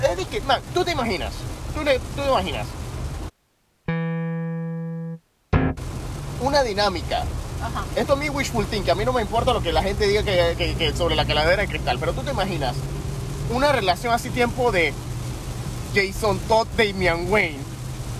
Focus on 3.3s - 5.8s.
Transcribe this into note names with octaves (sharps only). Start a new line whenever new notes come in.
E3
E1 D#2 G#2 C4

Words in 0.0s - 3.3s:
Es de que, man, tú te imaginas, tú, le- tú te imaginas